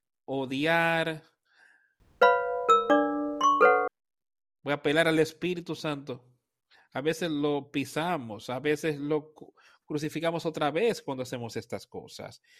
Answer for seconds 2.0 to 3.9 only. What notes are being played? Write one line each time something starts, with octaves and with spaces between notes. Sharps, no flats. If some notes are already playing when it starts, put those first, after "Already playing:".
B4 C#5 F5 B5
A#4 E6
D4 D5 D6
C6 C#6
A4 B4 C#5 F#5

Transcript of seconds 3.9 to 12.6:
voy a apelar al Espíritu Santo. A veces lo pisamos, a veces lo crucificamos otra vez cuando hacemos estas cosas.